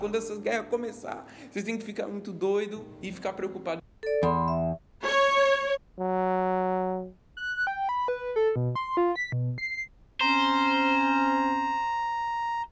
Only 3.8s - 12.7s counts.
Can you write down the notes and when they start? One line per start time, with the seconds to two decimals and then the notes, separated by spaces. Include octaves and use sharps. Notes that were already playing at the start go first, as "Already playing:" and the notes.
4.03 A4 D5
4.23 E2 B5 C6
4.48 E5
5.07 C#5
5.99 F#3
7.37 F#6
7.67 G5
7.89 B5
8.08 B4
8.36 A4
8.56 B2
8.76 C6
8.97 F4
9.16 B6
9.32 B2
9.58 C7
10.21 C4 C#4 C5 A#5